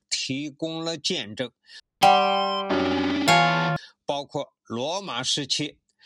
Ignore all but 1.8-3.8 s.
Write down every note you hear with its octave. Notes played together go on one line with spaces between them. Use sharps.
G3 F#5 G5 C6
F#2 C#4 D4
E2 F4 C#5 F5 G#5 A5